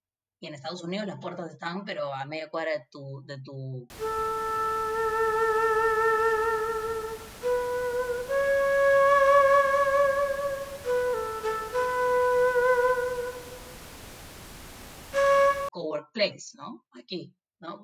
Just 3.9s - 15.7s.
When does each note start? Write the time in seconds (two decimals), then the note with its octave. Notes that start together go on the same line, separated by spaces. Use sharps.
4.00 A4
7.43 B4
8.28 C#5
10.85 B4
11.14 A4
11.43 A4
11.72 B4
15.14 C#5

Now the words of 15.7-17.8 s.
cowork place, ¿no? Aquí, ¿no?